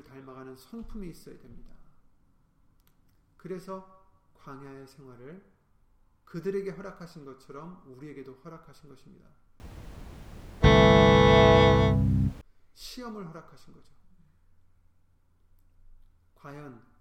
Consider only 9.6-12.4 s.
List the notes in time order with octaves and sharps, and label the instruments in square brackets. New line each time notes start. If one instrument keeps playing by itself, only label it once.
[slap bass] G1 C2 [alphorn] E3 [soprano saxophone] A3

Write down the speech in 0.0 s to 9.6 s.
닮아가는 성품이 있어야 됩니다. 그래서 광야의 생활을 그들에게 허락하신 것처럼 우리에게도 허락하신 것입니다.